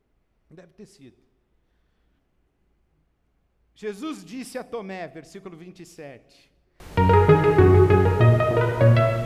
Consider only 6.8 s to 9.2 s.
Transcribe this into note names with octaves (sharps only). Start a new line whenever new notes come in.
F#2 A#4
A#4
G#4
D#3 G#4
G#4
F#2 F#4
G#4
F#2 G#4
A#4
A#2 D#5
D#5
A#2
A#4
B4
A#2 C#5
E5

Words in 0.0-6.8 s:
Deve ter sido. Jesus disse a Tomé, versículo 27,